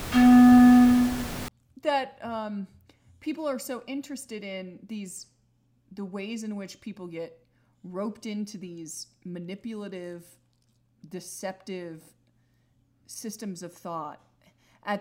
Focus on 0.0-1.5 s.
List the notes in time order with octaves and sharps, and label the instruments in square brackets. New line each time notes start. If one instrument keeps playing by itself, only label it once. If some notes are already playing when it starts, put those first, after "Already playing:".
[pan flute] B3